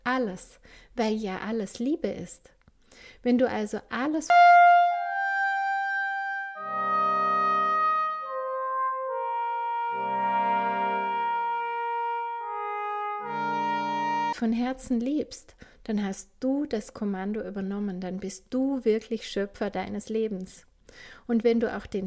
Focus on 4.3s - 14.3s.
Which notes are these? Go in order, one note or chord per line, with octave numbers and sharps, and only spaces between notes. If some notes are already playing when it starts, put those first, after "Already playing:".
Already playing: F5
G5
C3 G3 A#3 D#5
C5
A#4
C3 G3 A#3
G#4
D3 G#3 A#4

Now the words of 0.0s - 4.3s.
alles, weil ja alles Liebe ist. Wenn du also alles